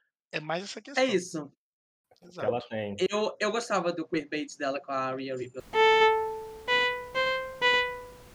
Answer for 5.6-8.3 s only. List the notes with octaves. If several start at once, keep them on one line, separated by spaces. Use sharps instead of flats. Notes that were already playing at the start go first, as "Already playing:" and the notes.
A4
B4
C5
B4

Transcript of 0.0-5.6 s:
é mais essa questão. É isso. Exato. ela tem. Eu, eu gostava do queerbait dela com a Rhea Ripley.